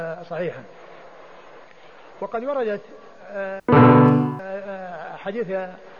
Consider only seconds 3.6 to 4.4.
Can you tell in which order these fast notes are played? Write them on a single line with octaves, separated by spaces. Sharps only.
B3 D3 B2